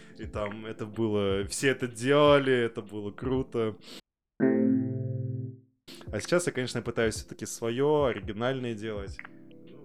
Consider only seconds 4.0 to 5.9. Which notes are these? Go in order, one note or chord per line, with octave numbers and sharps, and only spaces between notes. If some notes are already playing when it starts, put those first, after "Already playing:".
A2 C3